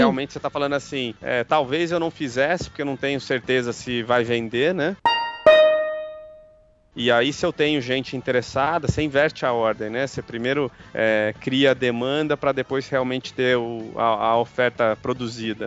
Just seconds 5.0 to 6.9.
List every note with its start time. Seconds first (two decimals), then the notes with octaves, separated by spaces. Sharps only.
5.06 A#5
5.47 D#5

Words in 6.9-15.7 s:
E aí se eu tenho gente interessada, você inverte a ordem, né? Você primeiro é, cria a demanda para depois realmente ter o- a, a oferta produzida,